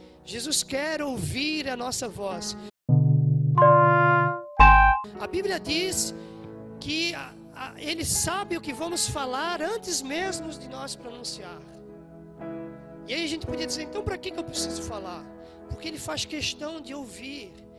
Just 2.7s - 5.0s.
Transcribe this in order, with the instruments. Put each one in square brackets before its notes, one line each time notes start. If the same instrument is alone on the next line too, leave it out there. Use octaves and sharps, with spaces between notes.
[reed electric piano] B2 D3
[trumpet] F4 [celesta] D5 C6
[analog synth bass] G#1 [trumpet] G5 [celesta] G#5 C6 E7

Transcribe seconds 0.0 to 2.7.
Jesus quer ouvir a nossa voz.